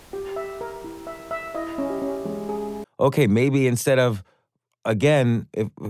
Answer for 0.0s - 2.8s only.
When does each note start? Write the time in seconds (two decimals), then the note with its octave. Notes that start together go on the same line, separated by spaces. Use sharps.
0.13 G4 G5
0.36 E5
0.61 A#4
0.84 E4
1.07 E5
1.31 E5
1.55 E4 D#5
1.78 C#4
1.90 G4
2.02 C#4
2.25 G#3 C#4
2.49 G#4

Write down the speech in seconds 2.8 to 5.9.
okay, maybe instead of again, if